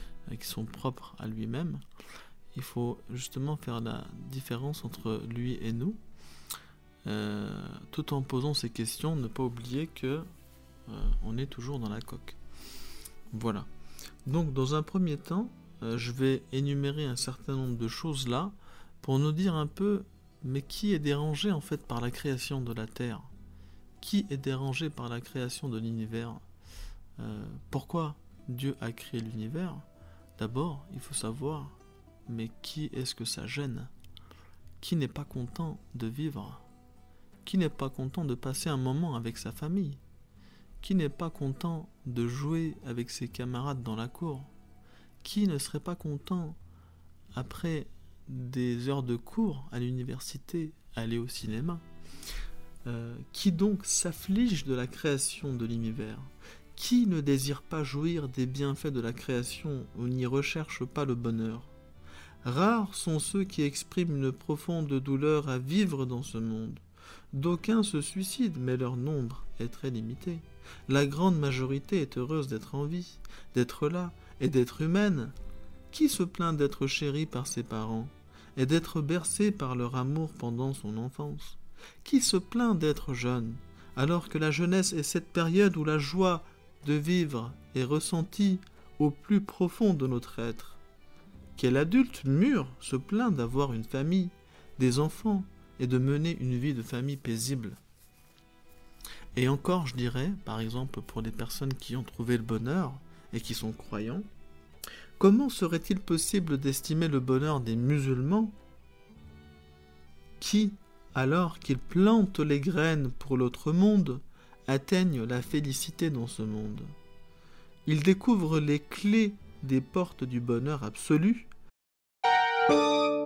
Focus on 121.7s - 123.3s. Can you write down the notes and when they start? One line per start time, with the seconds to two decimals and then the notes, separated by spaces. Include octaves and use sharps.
122.24 A#4 F#5 G5
122.69 D4 A4 D5 D6 D#6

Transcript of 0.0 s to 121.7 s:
euh, qui sont propres à lui-même. Il faut justement faire la différence entre lui et nous. Euh, tout en posant ces questions, ne pas oublier que euh, on est toujours dans la coque. Voilà. Donc dans un premier temps, euh, je vais énumérer un certain nombre de choses là pour nous dire un peu mais qui est dérangé en fait par la création de la Terre? Qui est dérangé par la création de l'univers? Pourquoi Dieu a créé l'univers? D'abord, il faut savoir mais qui est-ce que ça gêne? Qui n'est pas content de vivre? Qui n'est pas content de passer un moment avec sa famille? Qui n'est pas content de jouer avec ses camarades dans la cour? Qui ne serait pas content, après des heures de cours à l'université, aller au cinéma? Euh, Qui donc s'afflige de la création de l'univers? Qui ne désire pas jouir des bienfaits de la création ou n'y recherche pas le bonheur? Rares sont ceux qui expriment une profonde douleur à vivre dans ce monde. D'aucuns se suicident, mais leur nombre est très limité. La grande majorité est heureuse d'être en vie, d'être là et d'être humaine. Qui se plaint d'être chéri par ses parents et d'être bercé par leur amour pendant son enfance? Qui se plaint d'être jeune, alors que la jeunesse est cette période où la joie de vivre est ressentie au plus profond de notre être? Quel adulte mûr se plaint d'avoir une famille, des enfants, et de mener une vie de famille paisible. Et encore, je dirais, par exemple, pour les personnes qui ont trouvé le bonheur et qui sont croyants, comment serait-il possible d'estimer le bonheur des musulmans qui, alors qu'ils plantent les graines pour l'autre monde, atteignent la félicité dans ce monde? Ils découvrent les clés des portes du bonheur absolu